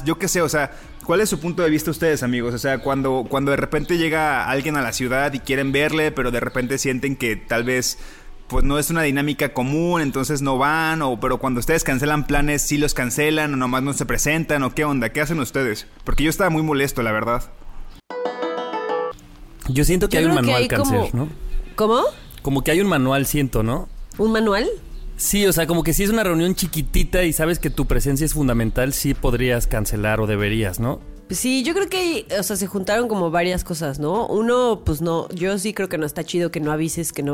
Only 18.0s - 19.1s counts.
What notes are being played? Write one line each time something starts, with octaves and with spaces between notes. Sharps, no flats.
B4
B3
E4
B3
A4
E3